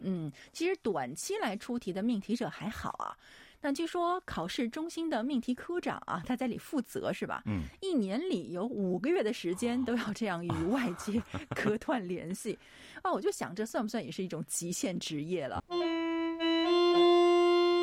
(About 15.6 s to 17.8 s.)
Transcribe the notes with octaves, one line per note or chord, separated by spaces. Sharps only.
F4
E4
E4
F4
F4